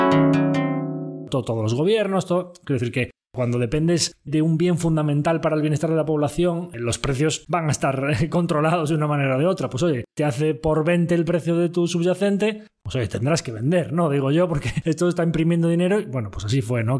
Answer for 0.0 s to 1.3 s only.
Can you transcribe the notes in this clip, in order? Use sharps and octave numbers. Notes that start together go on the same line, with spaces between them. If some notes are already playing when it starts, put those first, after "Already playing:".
Already playing: F#3 A3 C#4 E4 F#4
D#3
F#3
C4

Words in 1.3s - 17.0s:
todos los gobiernos, todo. Quiero decir que cuando dependes de un bien fundamental para el bienestar de la población, los precios van a estar controlados de una manera o de otra. Pues oye, te hace por 20 el precio de tu subyacente, pues oye, tendrás que vender, ¿no? Digo yo, porque esto está imprimiendo dinero y bueno, pues así fue, ¿no?